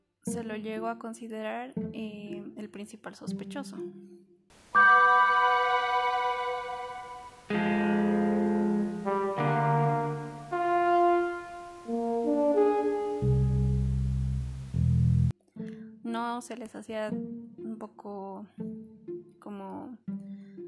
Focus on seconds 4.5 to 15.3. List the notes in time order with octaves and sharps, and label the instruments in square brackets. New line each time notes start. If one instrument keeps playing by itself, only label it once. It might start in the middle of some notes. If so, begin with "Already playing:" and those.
[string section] B4 F#5 B5 [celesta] D6 G6
[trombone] F2 [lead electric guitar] F3 G#3
[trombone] G3
[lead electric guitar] D2 D3 [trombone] A#3
[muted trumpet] F4
[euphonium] A#3
D4
G#4
[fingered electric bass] C2
E1